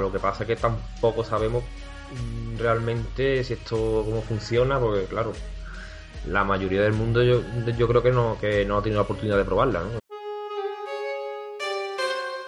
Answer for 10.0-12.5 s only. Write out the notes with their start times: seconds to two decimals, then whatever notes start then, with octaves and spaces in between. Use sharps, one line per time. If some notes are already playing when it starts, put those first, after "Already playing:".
10.11 G#4
10.49 G#4
10.57 G4
10.65 G#4
10.86 G#4 C#5
11.60 G4 D5
11.98 F#4 C5